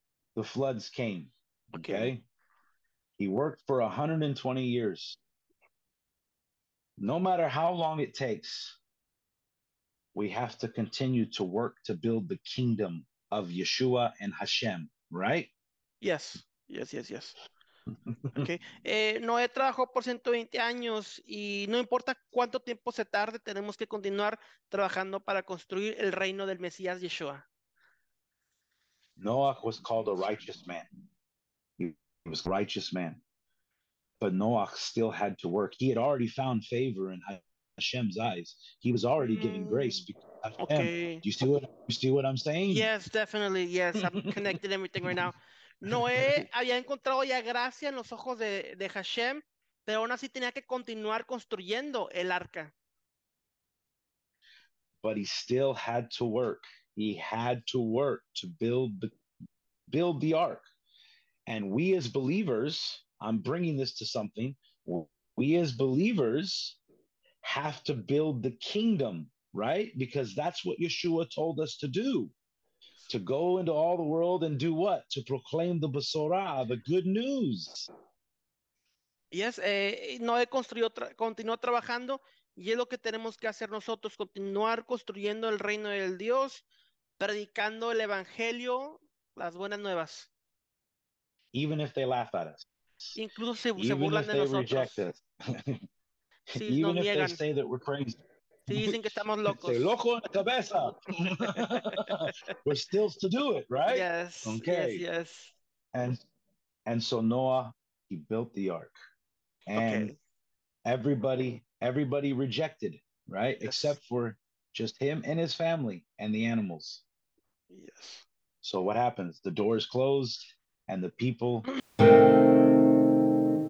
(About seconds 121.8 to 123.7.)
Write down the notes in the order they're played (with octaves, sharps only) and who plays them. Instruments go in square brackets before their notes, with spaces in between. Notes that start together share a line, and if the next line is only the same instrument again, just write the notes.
[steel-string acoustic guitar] C3 D#3 A3 C4